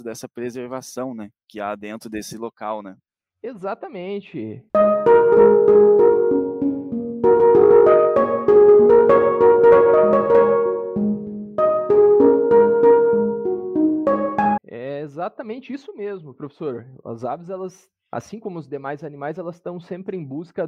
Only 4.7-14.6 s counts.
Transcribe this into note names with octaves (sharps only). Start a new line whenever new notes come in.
G#3 D#5
F#4 A#4
G#4
G#3 A#4
G#3 G#4
F#4 A#4
C#4
C#4
A#3
F#4 A#4
A#4
F#4 G#4
A#4
F#4 D#5
A#3 C#5
F#4 G#4
G#4
A#3
A#4
F#4 C#5
F#4 A#4
A#4
F#4 C#5
D#5
G#3
C#5
A#4
G#3 C#5
F#4
G#3
G#3
F#4 D#5
F#4 G#4
C#4 A#4
G#3 A#4
C#4 A#4
G#3
F#4
D#4
G#3 C#5
G#3 G#5